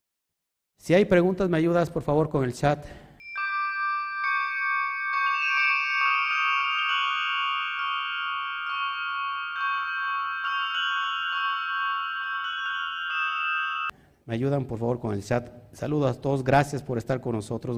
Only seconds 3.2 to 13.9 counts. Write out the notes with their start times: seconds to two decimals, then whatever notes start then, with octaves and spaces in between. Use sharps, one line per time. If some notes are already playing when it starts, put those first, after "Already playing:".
Already playing: D7
3.36 D6 G6
4.24 C#6 D6 G6 C#7
5.13 C#6 D6 G6 C#7
5.26 F7
5.34 E7
5.42 D#7
5.49 D7
5.57 C#6 C#7
6.01 C#6 D#6 F6 D#7
6.31 F6 F7
6.60 F6 F7
6.79 G7
6.89 C#6 F6 F#6 F#7
7.79 C#6 F6
8.67 C#6 F6
9.56 C#6 E6 G6
10.44 C#6 E6 F6 G6 F7
10.75 F#6 F#7
11.03 F#6 F#7
11.32 C#6 E6 G6
12.22 C#6 E6 G6
12.44 F#6 F#7
12.66 F6 F7
13.10 D#6 E6 G6 E7